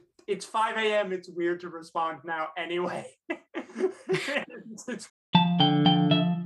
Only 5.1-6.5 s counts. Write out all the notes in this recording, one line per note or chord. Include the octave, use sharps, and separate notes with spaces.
F3 A5
D3 G5
F3 G5
F3 E5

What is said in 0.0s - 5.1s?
it's 5 a.m. It's weird to respond now anyway. it's,